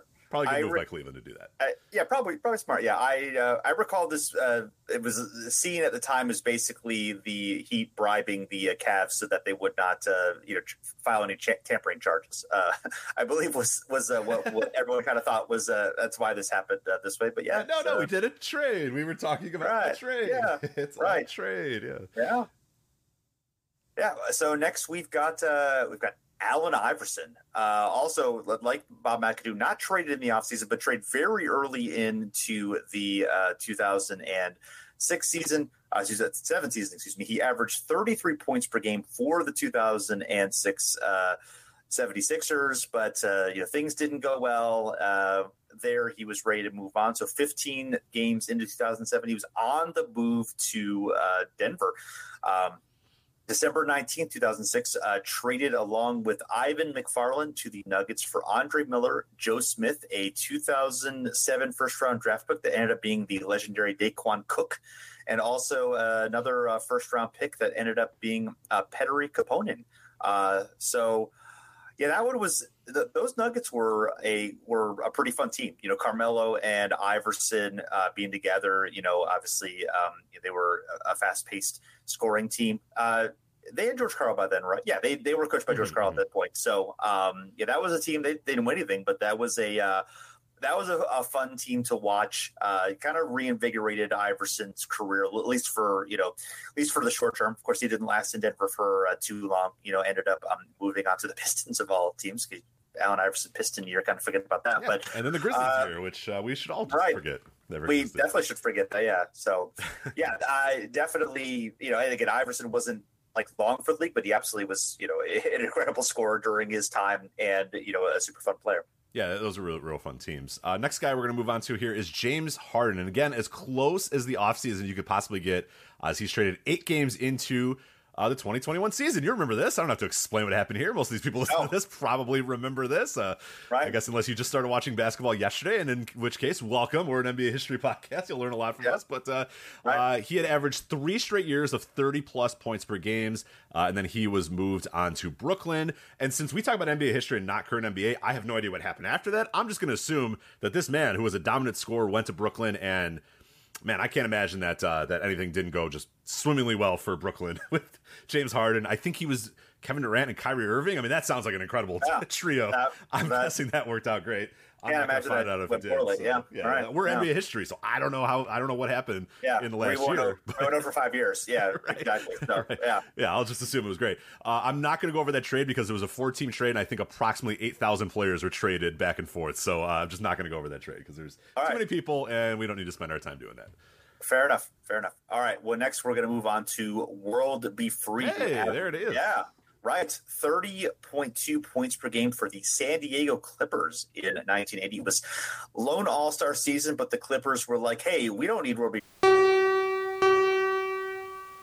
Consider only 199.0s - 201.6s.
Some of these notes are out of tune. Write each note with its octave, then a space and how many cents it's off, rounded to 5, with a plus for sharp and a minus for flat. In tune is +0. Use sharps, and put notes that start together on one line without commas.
G4 -45
G4 -45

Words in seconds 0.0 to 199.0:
Probably good move re- by Cleveland to do that. Uh, yeah, probably probably smart. Yeah, I uh, I recall this. Uh, it was the scene at the time was basically the Heat bribing the uh, Cavs so that they would not uh, you know ch- file any cha- tampering charges. Uh, I believe was was uh, what, what everyone kind of thought was uh, that's why this happened uh, this way. But yeah, no, no, we did a trade. We were talking about Right, a trade. yeah, it's a right. trade. Yeah. Yeah. Yeah. So next we've got uh we've got Allen Iverson. Uh also like Bob McAdoo, not traded in the offseason, but traded very early into the uh 2006 season. Uh, 2007 season, excuse me. He averaged 33 points per game for the 2006 uh 76ers, but uh, you know things didn't go well uh, there. He was ready to move on. So 15 games into 2007, he was on the move to uh, Denver. Um, December 19th, 2006, uh, traded along with Ivan McFarlin to the Nuggets for Andre Miller, Joe Smith, a 2007 first round draft pick that ended up being the legendary Daequan Cook, and also uh, another uh, first round pick that ended up being uh, Petteri Koponen. Uh, so, yeah, that one was th- those Nuggets were a were a pretty fun team. You know, Carmelo and Iverson uh, being together. You know, obviously um, they were a fast paced scoring team. Uh, they had George Karl by then, right? Yeah, they, they were coached by George Karl at that point. So um, yeah, that was a team. They, they didn't win anything, but that was a uh, that was a, a fun team to watch. Uh, kind of reinvigorated Iverson's career, at least for you know, at least for the short term. Of course, he didn't last in Denver for uh, too long. You know, ended up um, moving on to the Pistons of all teams. Allen Iverson Piston year, kind of forget about that. Yeah. But and then the Grizzlies uh, here, which uh, we should all just right. forget. Never we definitely should forget that. Yeah. So, yeah, I definitely, you know, I think Iverson wasn't like long for the league, but he absolutely was, you know, an incredible scorer during his time and, you know, a super fun player. Yeah, those are real, real fun teams. Uh, next guy we're going to move on to here is James Harden. And again, as close as the offseason you could possibly get, uh, as he's traded eight games into uh, the 2021 season. You remember this? I don't have to explain what happened here. Most of these people listening No. to this probably remember this. Uh, Right. I guess unless you just started watching basketball yesterday, and in which case, welcome. We're an NBA history podcast. You'll learn a lot from us. But uh, Right. uh, he had averaged three straight years of 30 plus points per games, uh, and then he was moved on to Brooklyn. And since we talk about NBA history and not current NBA, I have no idea what happened after that. I'm just going to assume that this man, who was a dominant scorer, went to Brooklyn and man, I can't imagine that uh, that anything didn't go just swimmingly well for Brooklyn with James Harden. I think he was Kevin Durant and Kyrie Irving. I mean, that sounds like an incredible Yeah. trio. That- I'm that- guessing that worked out great. I'm Can't not find that out if it did. poorly. so, Yeah. All right. we're Yeah. NBA history, so I don't know how I don't know what happened Yeah. in the last year. Won't for five years. Yeah, exactly. So, Yeah. Yeah, I'll just assume it was great. Uh, I'm not going to go over that trade because it was a four team trade, and I think approximately 8,000 players were traded back and forth. So uh, I'm just not going to go over that trade because there's All too right. many people, and we don't need to spend our time doing that. Fair enough. Fair enough. All right. Well, next we're going to move on to World B. Free. Hey, there it is. Yeah. Right. 30.2 points per game for the San Diego Clippers in 1980. It was lone all star season, but the Clippers were like, hey, we don't need B.